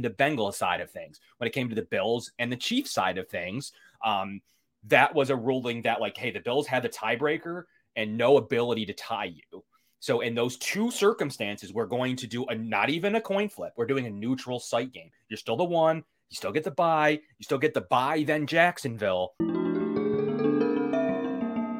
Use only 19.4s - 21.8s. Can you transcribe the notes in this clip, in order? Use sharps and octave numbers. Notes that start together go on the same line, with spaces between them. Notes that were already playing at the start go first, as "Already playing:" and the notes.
Already playing: F3 A3 E4
D4
F#4
D4
G4
A3
D3 G#4
D3
A4
B3
A4
D4
C4 A#4
C4
C4 E5
G3
D4
A#3
A#3